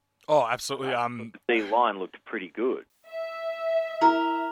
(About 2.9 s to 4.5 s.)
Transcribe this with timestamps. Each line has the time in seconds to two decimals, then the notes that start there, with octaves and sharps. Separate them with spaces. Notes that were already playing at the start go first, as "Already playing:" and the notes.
3.08 E5
4.01 E4 A#4